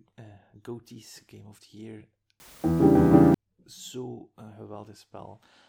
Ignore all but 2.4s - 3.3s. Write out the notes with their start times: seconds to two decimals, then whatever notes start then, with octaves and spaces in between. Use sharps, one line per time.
2.64 E2
2.79 C#3 E3 G3 D4
2.95 E2
3.11 C#3 E3 G3 D4